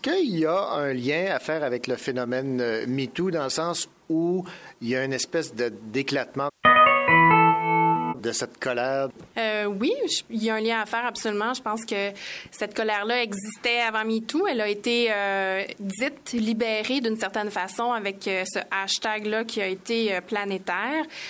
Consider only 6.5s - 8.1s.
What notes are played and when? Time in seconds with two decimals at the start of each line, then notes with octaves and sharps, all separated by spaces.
6.65 B3 D#5
6.76 D#5
6.86 C#5
7.08 E3 B4
7.31 A4
7.53 E3
7.96 B3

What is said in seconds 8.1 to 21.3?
de cette colère? Euh, oui, il y a un lien à faire absolument. Je pense que cette colère-là existait avant MeToo. Elle a été euh, dite libérée d'une certaine façon avec euh, ce hashtag-là qui a été euh, planétaire.